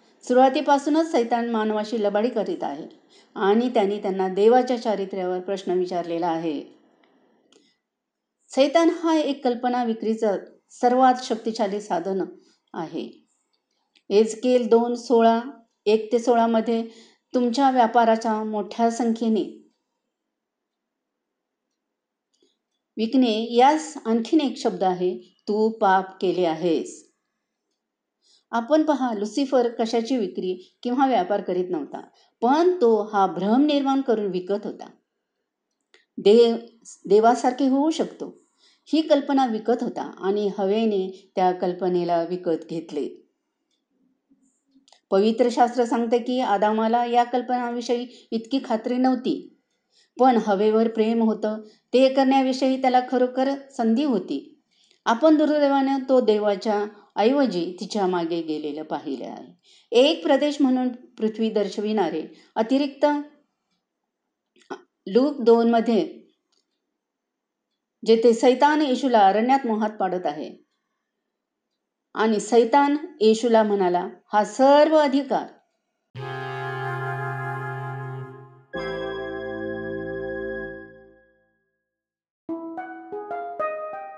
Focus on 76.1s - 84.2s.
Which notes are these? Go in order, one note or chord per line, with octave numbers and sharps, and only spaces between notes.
C3 F4 G4 G#4
A1 E4 G4 C5 G#6
E4
F#5
G#4
F5
D#5
G5